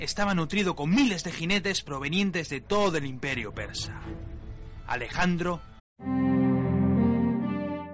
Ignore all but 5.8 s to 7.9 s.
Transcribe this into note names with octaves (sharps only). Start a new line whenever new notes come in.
F2 C3 G3 C4
A#3
D4